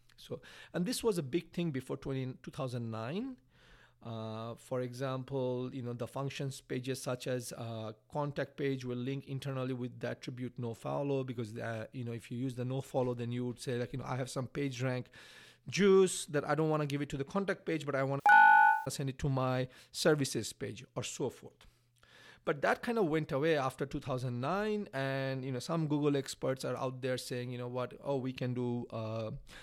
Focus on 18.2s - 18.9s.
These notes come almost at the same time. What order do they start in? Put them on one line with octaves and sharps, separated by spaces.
G#5 F#6 A5